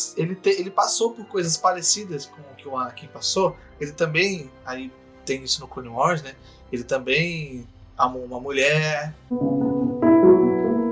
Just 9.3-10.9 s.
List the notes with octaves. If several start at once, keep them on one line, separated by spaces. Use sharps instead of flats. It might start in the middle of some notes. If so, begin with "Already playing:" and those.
Already playing: B3
C#3
B3
B3
B3 E4
F#3
B3
A#3